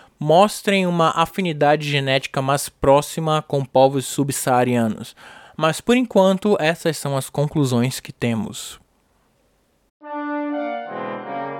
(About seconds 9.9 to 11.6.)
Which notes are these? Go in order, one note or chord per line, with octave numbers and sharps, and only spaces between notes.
D4
A#3 D5 F5 F#5
B2 D3 E3 G#3 C4
C#3 F#3 G3 A#3